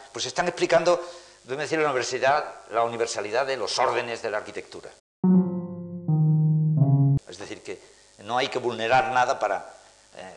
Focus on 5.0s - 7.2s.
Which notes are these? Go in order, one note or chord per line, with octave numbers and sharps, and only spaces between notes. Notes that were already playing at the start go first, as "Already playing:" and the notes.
F#3
F3
D#3
C3
C#3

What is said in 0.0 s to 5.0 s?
pues están explicando debe decir la universidad, la universalidad de los órdenes de la arquitectura.